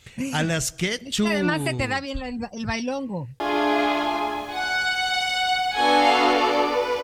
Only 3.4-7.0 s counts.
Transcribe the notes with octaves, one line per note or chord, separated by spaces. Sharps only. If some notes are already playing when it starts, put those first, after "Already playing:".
Already playing: A3 D4 F4 G#4 G#5
F#5
B3 D4 F#4 A4 G#5
F5
D5
B4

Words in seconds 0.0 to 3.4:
a las que además se te da bien el, ba- el bailongo.